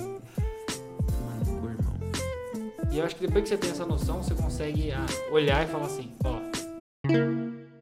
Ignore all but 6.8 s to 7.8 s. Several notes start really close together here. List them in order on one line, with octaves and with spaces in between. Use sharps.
C#3 E4 A#3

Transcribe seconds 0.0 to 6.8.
Mano, cu, irmão. E eu acho que depois que você tem essa noção, você consegue ah, olhar e falar assim, ó,